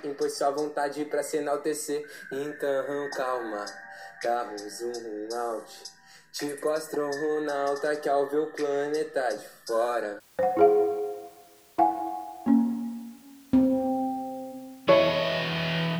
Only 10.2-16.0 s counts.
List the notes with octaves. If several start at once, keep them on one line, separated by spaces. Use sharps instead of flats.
C5 F#5
E4 G#4 F5
E4 F5 F#5 G#5
A#3 C#4
C4
E3 E4 A4 C#5 D#5